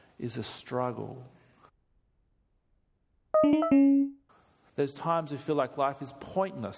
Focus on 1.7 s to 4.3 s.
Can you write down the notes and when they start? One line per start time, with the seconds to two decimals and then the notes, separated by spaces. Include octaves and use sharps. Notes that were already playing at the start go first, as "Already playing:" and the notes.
3.34 D#5
3.44 D4
3.53 D#4
3.62 E5
3.71 C#4